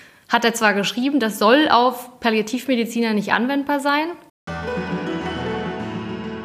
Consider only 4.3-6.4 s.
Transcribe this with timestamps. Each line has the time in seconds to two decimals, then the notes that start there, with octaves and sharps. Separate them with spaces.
4.47 E2 D5
4.63 A3 B4
4.77 F#3
4.87 D4
4.92 F#3
5.07 F#3 E4
5.21 E2 F#4
5.36 B2
5.46 A4
5.50 A3
5.66 F#3
5.80 A2
5.95 F#3
6.09 F#3
6.24 A3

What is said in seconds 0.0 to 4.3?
hat er zwar geschrieben, das soll auf Palliativmediziner nicht anwendbar sein,